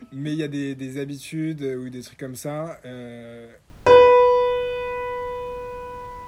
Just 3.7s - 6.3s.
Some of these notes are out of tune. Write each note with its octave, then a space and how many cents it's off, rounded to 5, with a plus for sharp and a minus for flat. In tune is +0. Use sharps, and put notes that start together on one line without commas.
B4 -5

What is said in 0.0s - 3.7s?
Mais il y a des, des habitudes euh, ou des trucs comme ça euh,